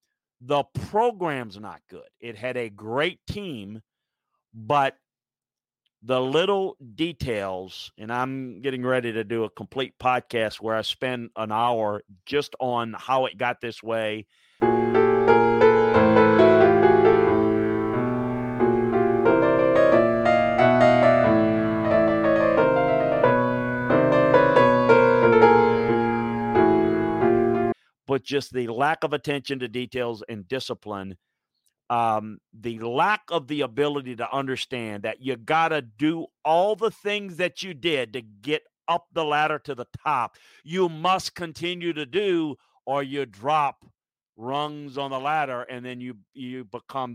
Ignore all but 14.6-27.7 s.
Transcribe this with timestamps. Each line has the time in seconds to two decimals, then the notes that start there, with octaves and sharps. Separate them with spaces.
14.61 A#2 F#4 G#4
14.94 G4 A4
15.28 A#2 G#4 A#4
15.61 A4 B4
15.94 A2 E3 A#4 C5
16.16 A4 B4
16.39 E4 F#4
16.60 A2 E3 F4 G4
16.82 F#4 G#4
17.05 G4 A4
17.27 A2 E3
17.93 B2
18.59 A#2 F#4 G#4
18.92 F4 G4
19.25 C3 E3 A#4 C5
19.42 C5 D5
19.59 C5 D5
19.75 C#5 D#5
19.92 A#2 D5 E5
20.25 D#5 F5
20.58 B2 E5 F#5
20.81 D#5 F5
21.03 D5 E5
21.24 A2 E3
21.85 D#5
21.91 A2 E3 D5 E5
22.07 D5 E5
22.24 C#5 D#5
22.36 D#5
22.40 C5 D5
22.57 C3 D#3 A#4 C5
22.76 F5
22.88 E5
23.00 D#5
23.12 D5
23.24 B2 B4 C#5
23.90 C3 D#3 C5 D5
24.12 C5 D5
24.34 B4 C#5
24.56 B2 B4 C#5
24.89 A#4 C5
25.22 A#2 A#4
25.32 A4
25.41 G#4 A#4
25.88 A#2
26.55 A2 E3 F#4 G#4
27.21 A#2 F4 G4
27.54 F4